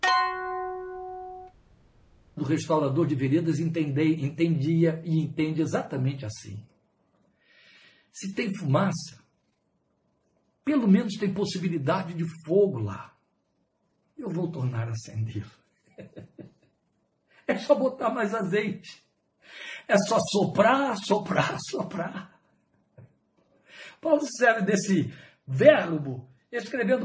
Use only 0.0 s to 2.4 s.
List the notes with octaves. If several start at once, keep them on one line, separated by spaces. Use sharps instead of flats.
F#4 C6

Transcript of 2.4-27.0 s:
do restaurador de veredas entendia e entende exatamente assim. Se tem fumaça, pelo menos tem possibilidade de fogo lá. Eu vou tornar a acender. É só botar mais azeite. É só soprar, soprar, soprar. Paulo serve desse verbo, escrevendo